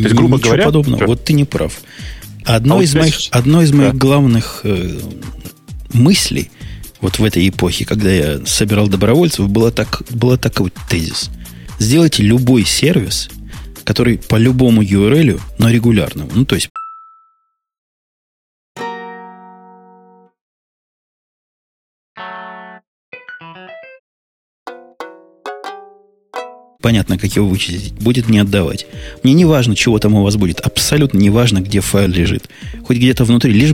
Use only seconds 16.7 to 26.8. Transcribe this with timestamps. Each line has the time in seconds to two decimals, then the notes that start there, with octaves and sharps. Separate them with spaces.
16.76 E6
18.76 F#3 A#3 A#4
22.17 F#3 A3
23.13 B4
23.29 F#6
23.41 E3
23.55 F#3
23.69 E5
23.83 C5
24.67 F3 B3
25.00 E3 F#3
25.46 G#4 C#5 F#5
25.64 G3 G4 G#4
26.34 A3 B3 E5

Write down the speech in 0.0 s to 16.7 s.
есть, грубо Ничего говоря... подобного. Что? Вот ты не прав. Одно, а из, моих, сейчас... одно из моих да. главных э, мыслей вот в этой эпохе, когда я собирал добровольцев, было, так, было такой тезис. Сделайте любой сервис, который по любому URL, но регулярному, ну, то есть